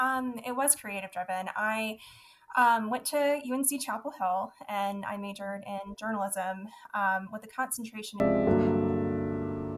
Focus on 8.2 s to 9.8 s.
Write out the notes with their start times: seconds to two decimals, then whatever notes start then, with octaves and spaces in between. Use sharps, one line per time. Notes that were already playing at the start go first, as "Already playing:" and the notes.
Already playing: C#2 C3 F3 G#3 D5 E5
8.47 G2 D3 F#3 A#3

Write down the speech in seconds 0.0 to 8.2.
Um, it was creative driven. I um, went to UNC Chapel Hill and I majored in journalism um, with a concentration